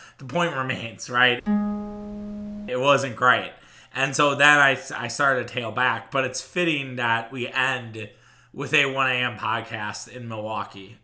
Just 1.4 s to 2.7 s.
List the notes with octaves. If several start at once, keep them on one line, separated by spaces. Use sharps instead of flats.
G#3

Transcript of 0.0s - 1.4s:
the point remains, right?